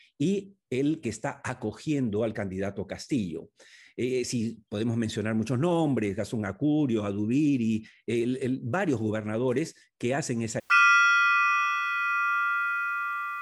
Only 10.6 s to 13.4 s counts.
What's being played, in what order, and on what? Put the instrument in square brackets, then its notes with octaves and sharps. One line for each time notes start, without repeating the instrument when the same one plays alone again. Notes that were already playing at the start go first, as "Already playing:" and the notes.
[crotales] D6 F6 F#6 B6 D#7 E7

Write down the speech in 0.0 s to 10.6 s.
y el que está acogiendo al candidato Castillo. Eh, si podemos mencionar muchos nombres, Gastón Acurio, Adubiri, el, varios gobernadores que hacen esa